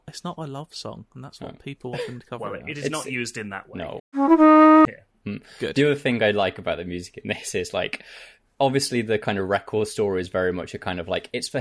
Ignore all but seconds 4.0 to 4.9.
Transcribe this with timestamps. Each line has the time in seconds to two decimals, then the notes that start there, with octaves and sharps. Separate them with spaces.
4.14 C#4
4.28 E4
4.37 D#4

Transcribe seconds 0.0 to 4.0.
It's not a love song, and that's what people often cover. Well, it it as. not used in that way No.